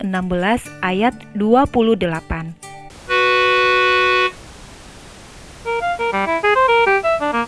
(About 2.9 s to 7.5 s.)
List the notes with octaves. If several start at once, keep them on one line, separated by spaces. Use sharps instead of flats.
F#4 B4
A#4
F5
A#4
G3
E4
G#4
C5
A#4
G4
E5
D4
A#3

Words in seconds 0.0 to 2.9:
16 ayat 28